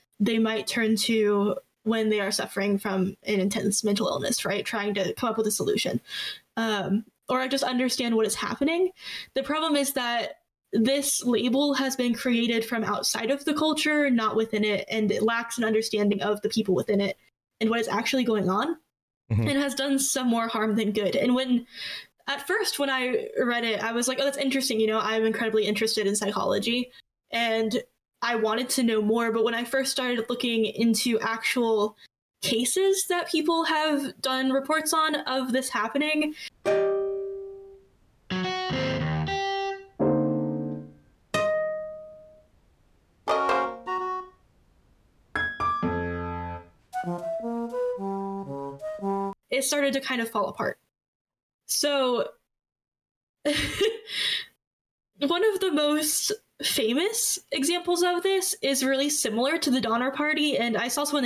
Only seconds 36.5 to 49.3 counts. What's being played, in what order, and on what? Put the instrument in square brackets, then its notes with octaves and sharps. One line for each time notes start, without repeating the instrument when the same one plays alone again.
[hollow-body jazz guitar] G4 D5 D#5
[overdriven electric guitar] F#3
F#4
D#2 C4
D#2
G4
[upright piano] D3 A#3 C4 D4 D#4 C5
[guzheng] D#5
[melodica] C#4 F#4 A#4 [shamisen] A4 D5 D#5
[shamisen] A#3 C5
[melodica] F#4 A#5
F#4
[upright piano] G#6
D6
F2
[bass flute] F#5
F3
E5
A#3
B4
G3
C#3
D#5
G3